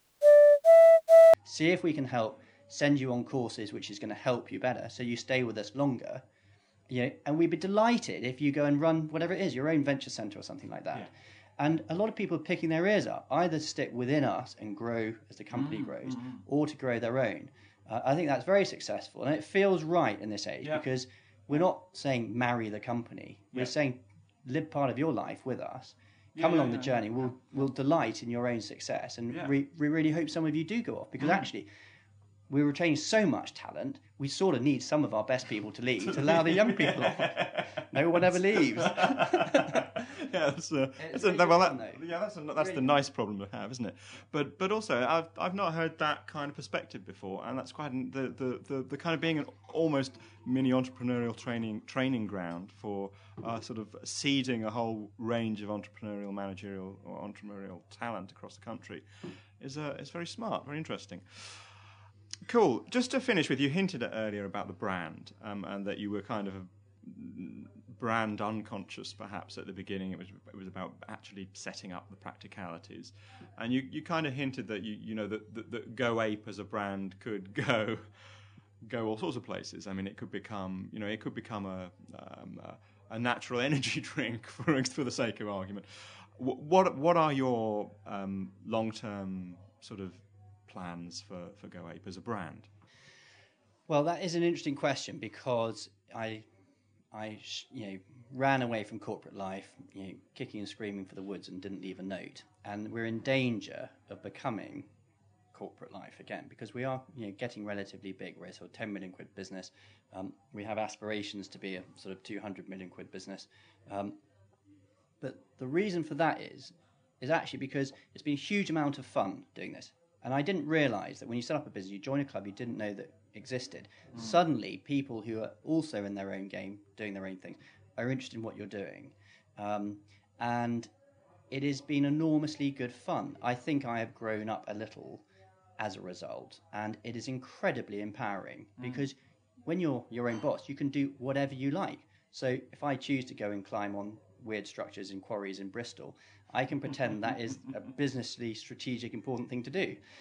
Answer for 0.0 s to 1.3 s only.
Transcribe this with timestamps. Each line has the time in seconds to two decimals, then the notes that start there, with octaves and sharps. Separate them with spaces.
0.23 D5
0.66 E5
1.09 E5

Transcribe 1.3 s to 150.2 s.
See if we can help send you on courses which is going to help you better so you stay with us longer. You know, and we'd be delighted if you go and run whatever it is, your own venture center or something like that. Yeah. And a lot of people are picking their ears up, either to stick within us and grow as the company grows, or to grow their own. Uh, I think that's very successful, and it feels right in this age Yeah. because we're not saying marry the company. We're Yeah. saying live part of your life with us. Come yeah, along the journey. We'll we'll delight in your own success, and we, we really hope some of you do go off Mm. because actually we retain so much talent. We sort of need some of our best people to leave to allow the young people off. No one ever leaves. yeah, that's a, that's a, well, that, yeah, that's a, that's the Really nice problem to have, isn't it? But but also, I've I've not heard that kind of perspective before, and that's quite an, the, the, the the kind of being an almost mini entrepreneurial training training ground for uh, sort of seeding a whole range of entrepreneurial, managerial, or entrepreneurial talent across the country is uh, is very smart, very interesting. Cool. Just to finish with, you hinted at earlier about the brand, um, and that you were kind of brand unconscious, perhaps at the beginning. It was it was about actually setting up the practicalities, and you, you kind of hinted that you you know that, that, that Go Ape as a brand could go go all sorts of places. I mean, it could become you know it could become a um, a, a natural energy drink for for the sake of argument. What what are your um, long term sort of plans for for Go Ape as a brand? Well, that is an interesting question because I, I, you know, ran away from corporate life, you know, kicking and screaming for the woods, and didn't leave a note. And we're in danger of becoming corporate life again because we are, you know, getting relatively big. We're a sort of ten million quid business. Um, we have aspirations to be a sort of two hundred million quid business. Um, but the reason for that is, is actually because it's been a huge amount of fun doing this. And I didn't realize that when you set up a business, you join a club you didn't know that existed. Suddenly, people who are also in their own game, doing their own things, are interested in what you're doing. Um, and it has been enormously good fun. I think I have grown up a little as a result, and it is incredibly empowering because when you're your own boss, you can do whatever you like. So if I choose to go and climb on weird structures in quarries in Bristol, I can pretend that is a businessly strategic important thing to do.